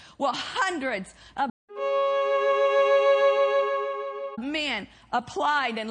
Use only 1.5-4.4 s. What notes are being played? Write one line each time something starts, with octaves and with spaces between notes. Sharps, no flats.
G#4 C#5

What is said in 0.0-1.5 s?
Well, hundreds of